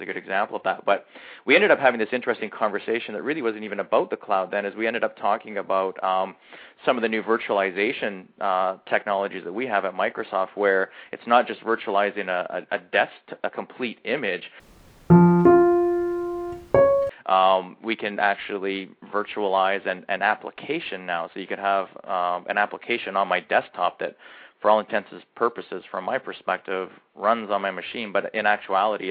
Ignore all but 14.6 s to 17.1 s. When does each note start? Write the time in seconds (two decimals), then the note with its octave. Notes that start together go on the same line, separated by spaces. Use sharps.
15.10 F3
15.45 F4
16.74 C#5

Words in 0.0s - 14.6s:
good example of that. But we ended up having this interesting conversation that really wasn't even about the cloud then, as we ended up talking about um, some of the new virtualization uh, technologies that we have at Microsoft, where it's not just virtualizing a, a, a desk, a complete image.